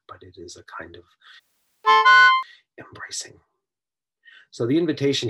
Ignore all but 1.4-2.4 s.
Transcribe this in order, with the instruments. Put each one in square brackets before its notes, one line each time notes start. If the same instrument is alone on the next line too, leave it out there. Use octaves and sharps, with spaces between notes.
[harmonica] A4 [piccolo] C6
[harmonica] C6 [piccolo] F#6